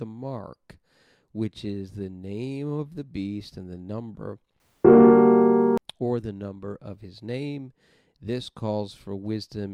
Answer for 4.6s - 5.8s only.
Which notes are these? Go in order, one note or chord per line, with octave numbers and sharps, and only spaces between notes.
D3 G3 A#3 F#4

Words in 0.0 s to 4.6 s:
the mark, which is the name of the beast and the number,